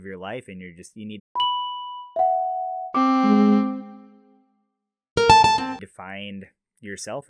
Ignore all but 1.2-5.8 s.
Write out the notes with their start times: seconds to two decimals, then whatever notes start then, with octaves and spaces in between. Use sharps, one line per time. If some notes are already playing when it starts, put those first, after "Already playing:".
1.35 B5 F#7
2.16 E5 F#5
2.95 C4 D6
3.24 G#3
5.17 A#4
5.30 A5
5.44 A5
5.58 C4